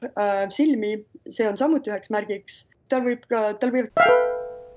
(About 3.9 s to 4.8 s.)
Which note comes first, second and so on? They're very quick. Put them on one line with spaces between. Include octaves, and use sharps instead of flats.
E5 F5 G5 A4 B4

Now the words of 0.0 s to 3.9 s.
äh, silmi, see on samuti üheks märgiks tal võib ka, tal võivad